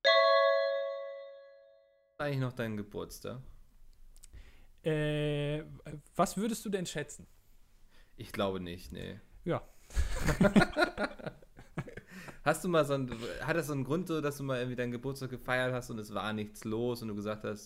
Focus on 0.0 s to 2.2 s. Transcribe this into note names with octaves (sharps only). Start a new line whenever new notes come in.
C#5 E5 C#6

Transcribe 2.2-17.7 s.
eigentlich noch deinen Geburtstag? Äh, was würdest du denn schätzen? Ich glaube nicht, nee. Ja. Hast du mal so ein, hat das so einen Grund, so, dass du mal irgendwie deinen Geburtstag gefeiert hast und es war nichts los und du gesagt hast,